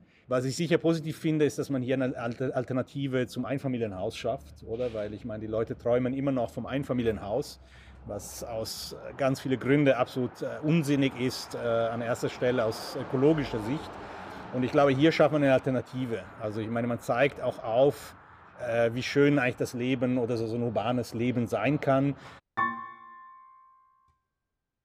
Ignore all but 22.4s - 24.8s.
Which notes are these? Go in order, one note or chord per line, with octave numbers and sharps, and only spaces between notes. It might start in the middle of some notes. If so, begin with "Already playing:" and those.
C6 C#6 A6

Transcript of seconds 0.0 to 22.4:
Was ich sicher positiv finde, ist, dass man hier eine Alternative zum Einfamilienhaus schafft, oder? Weil ich meine, die Leute träumen immer noch vom Einfamilienhaus, was aus ganz vielen Gründen absolut äh, unsinnig ist, äh, an erster Stelle aus ökologischer Sicht. Und ich glaube, hier schafft man eine Alternative. Also ich meine, man zeigt auch auf, äh, wie schön eigentlich das Leben oder so, ein urbanes Leben sein kann.